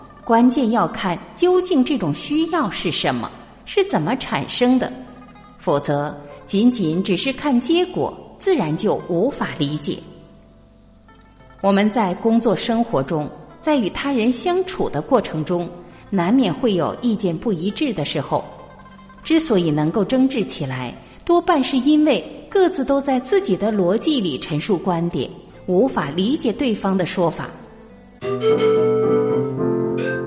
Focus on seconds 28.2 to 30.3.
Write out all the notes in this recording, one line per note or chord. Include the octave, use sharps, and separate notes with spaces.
B2 G4
A4
G3 B3 D4 G4
A4
B2
G3 B3 D4 G4
C3
F3 A3 C4 F4
C3
B4
C5
F4